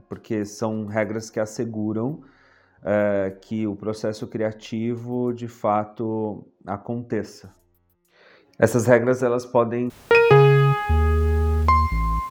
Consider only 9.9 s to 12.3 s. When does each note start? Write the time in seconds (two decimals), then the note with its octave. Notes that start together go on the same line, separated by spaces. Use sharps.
10.11 A#4 D#7
10.31 C#3 G#4
10.89 D#2
11.68 C6
11.91 A1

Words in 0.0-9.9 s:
porque são regras que asseguram é, que o processo criativo de fato aconteça. Essas regras elas podem